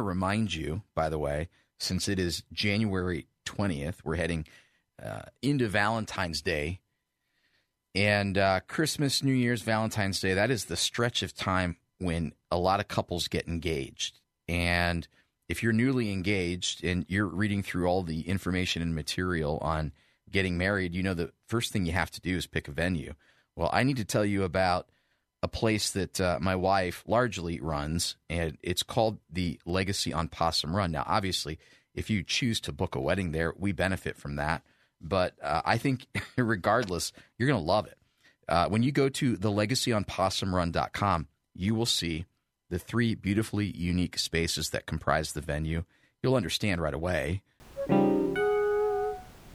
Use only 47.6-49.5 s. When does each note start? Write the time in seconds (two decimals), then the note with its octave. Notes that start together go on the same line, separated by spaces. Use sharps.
47.76 C#5
47.89 C#3 F3 G3 D#4
48.36 G#4 F#5